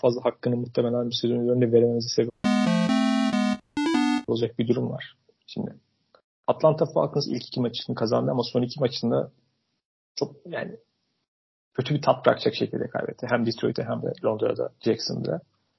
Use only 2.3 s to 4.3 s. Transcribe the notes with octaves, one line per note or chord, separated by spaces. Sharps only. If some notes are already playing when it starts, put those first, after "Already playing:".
G#3 B3
F3 A3
A3 C4
G#3 B3
D4
E4
B3 D4